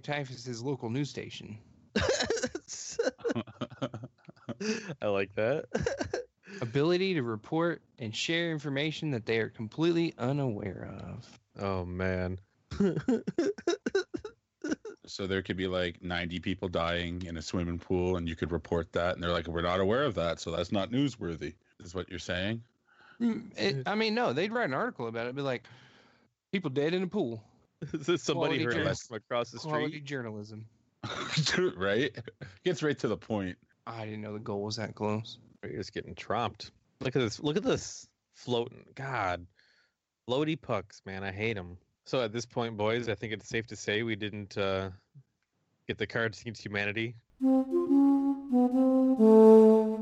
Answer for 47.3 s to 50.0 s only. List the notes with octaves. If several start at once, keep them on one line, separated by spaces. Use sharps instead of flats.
C4
F4
C#4
B3
C4
A3